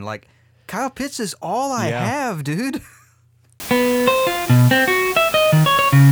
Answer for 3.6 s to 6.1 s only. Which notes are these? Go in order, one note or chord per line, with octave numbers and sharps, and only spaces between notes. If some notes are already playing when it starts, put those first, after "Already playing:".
B3
C5
F4
B2
C4
F#4
E5
D#5
D#3
C#5
C#5
C#3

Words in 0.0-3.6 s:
Like, Kyle Pitts is all I Yeah. have, dude.